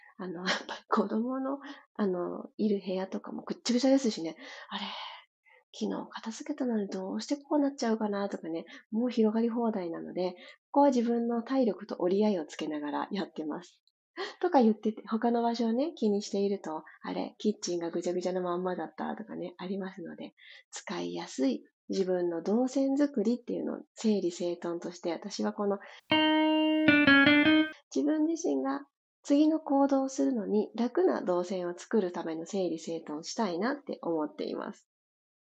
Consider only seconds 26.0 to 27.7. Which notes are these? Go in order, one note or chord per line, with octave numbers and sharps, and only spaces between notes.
D#4
D4
C#4
D4
D#4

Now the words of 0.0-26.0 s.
あの、やっぱり子供の、あの、いる部屋とかもぐっちゃぐちゃですしね。あれ、昨日片付けたのにどうしてこうなっちゃうかなとかね、もう広がり放題なので、ここは自分の体力と折り合いをつけながらやってます。とか言ってて、他の場所をね、気にしていると、あれ、キッチンがぐちゃぐちゃのまんまだったとかね、ありますので、使いやすい自分の動線作りっていうのを整理整頓として私はこの